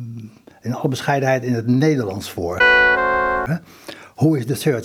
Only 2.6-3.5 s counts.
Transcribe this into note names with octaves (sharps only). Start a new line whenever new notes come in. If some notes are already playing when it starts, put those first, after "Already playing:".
Already playing: A3 C#4 F#4 B4
C5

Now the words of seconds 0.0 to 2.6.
in alle bescheidenheid in het Nederlands voor.